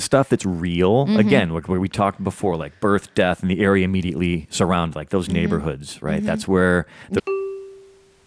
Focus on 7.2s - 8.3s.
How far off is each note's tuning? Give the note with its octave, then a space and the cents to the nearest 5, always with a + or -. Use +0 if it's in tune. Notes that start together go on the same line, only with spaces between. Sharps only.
G4 -15